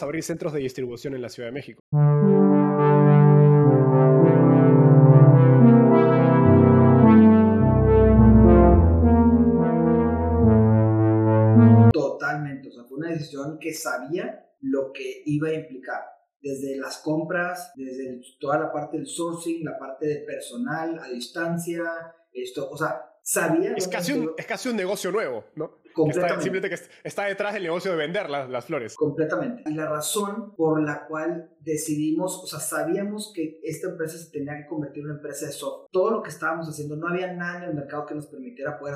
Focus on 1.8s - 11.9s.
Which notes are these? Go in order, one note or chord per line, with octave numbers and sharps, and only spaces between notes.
D3
G3
D3
D3
D3
D3
C3
C3
E3
E3
C3
C3
E3
A#3
E4
E3
G2
G2
A3
A3
C2
A3
A#2
F3
E2
A#3
E2
E3
A#3
E3
A2
A2
A2
A2
A#3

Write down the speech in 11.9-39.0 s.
Totalmente, o sea, fue una decisión que sabía lo que iba a implicar. Desde las compras, desde toda la parte del sourcing, la parte de personal a distancia, esto, o sea, sabía... Es casi, un, es casi un negocio nuevo, ¿no? Completamente. Está, simplemente que está detrás del negocio de vender las, las, flores. Completamente. Y la razón por la cual decidimos, o sea, sabíamos que esta empresa se tenía que convertir en una empresa de software. Todo lo que estábamos haciendo, no había nada en el mercado que nos permitiera poder